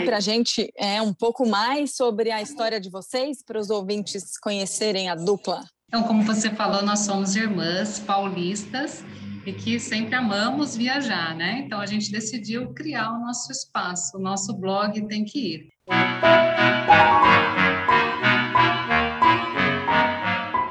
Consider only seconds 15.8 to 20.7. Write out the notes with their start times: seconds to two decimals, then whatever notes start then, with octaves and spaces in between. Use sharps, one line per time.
15.89 B2 F#3 B3 E4
16.22 B2 G#3 B3 E4 E5
16.55 B2 G#3 B3 E4
16.88 G#2 E3 G#3 D#4 G#5
17.00 A#5
17.11 C#6
17.22 G#2 D#3 F#3 A#3 D#4 B5
17.55 F#2 D#3 F#3
17.88 D#3 A#3 D#4 F#4 B5
18.21 B2 G#3 B3 D#4
18.55 B2 A#3 E4 B5
18.88 D#2 D#3 A#3
19.22 A#2 A#3 E4 B5
19.54 F#2 C#3 F#3 B3
19.87 F#2 E3 G#3 B3 A#5
20.21 G#2 F#3 A#3
20.54 B5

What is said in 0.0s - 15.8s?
aí pra gente é, um pouco mais sobre a história de vocês, para os ouvintes conhecerem a dupla. Então, como você falou, nós somos irmãs paulistas e que sempre amamos viajar, né? Então a gente decidiu criar o nosso espaço, o nosso blog tem que ir.